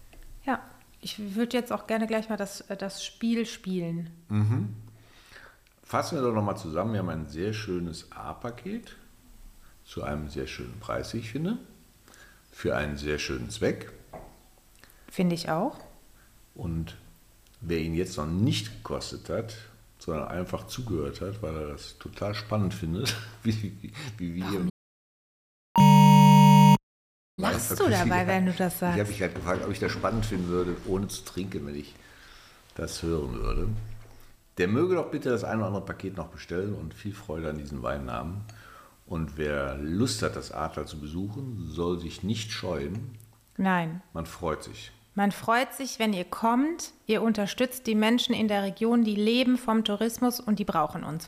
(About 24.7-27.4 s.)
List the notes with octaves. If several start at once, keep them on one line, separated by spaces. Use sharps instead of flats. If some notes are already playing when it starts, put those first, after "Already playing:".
D3 G3 A#5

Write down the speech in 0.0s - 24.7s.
Ja, ich würde jetzt auch gerne gleich mal das, äh, das Spiel spielen. Fassen wir doch nochmal zusammen. Wir haben ein sehr schönes A-Paket zu einem sehr schönen Preis, ich finde, für einen sehr schönen Zweck. Finde ich auch. Und wer ihn jetzt noch nicht gekostet hat, sondern einfach zugehört hat, weil er das total spannend findet, wie, wie, wie wir Warum